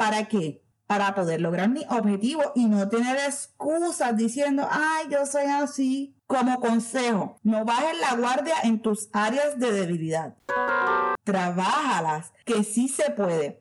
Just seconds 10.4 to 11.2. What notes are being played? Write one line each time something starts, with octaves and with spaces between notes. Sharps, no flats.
B4 C#5
B3
A#4 C5
F#3
G4 A4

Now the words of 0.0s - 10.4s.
¿Para qué? Para poder lograr mi objetivo y no tener excusas diciendo, ay, yo soy así. Como consejo, no bajes la guardia en tus áreas de debilidad.